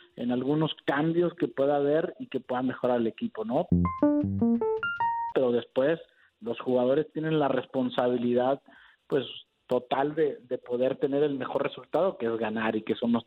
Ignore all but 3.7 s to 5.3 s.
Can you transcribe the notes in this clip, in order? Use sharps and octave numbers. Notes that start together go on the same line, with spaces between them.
F2
C6
D4
G2
A#3
A4
F6
A#5